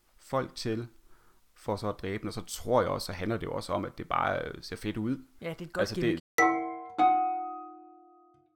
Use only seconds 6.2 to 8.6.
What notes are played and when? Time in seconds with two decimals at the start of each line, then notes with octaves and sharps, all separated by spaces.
6.38 E4 A#4 F#5 G5 C6 B6
6.98 D#4 F4 F#5 D#6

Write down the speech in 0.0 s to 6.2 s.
folk til for så at dræbe og så tror jeg også, så handler det jo også om, at det bare ser fedt ud. Ja, det er et godt altså, gimmick.